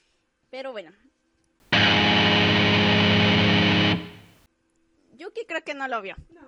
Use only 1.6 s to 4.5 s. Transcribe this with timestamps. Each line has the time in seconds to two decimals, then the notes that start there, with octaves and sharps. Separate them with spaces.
1.73 F2 G#2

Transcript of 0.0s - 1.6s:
Pero bueno,